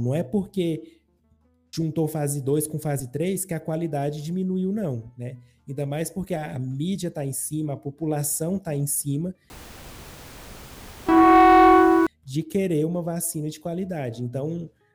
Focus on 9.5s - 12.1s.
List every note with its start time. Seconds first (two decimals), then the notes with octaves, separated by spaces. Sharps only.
11.09 E4 F#4